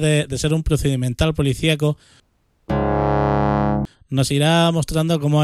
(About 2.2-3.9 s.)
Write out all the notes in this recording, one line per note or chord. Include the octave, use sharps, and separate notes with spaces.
C#2 G#2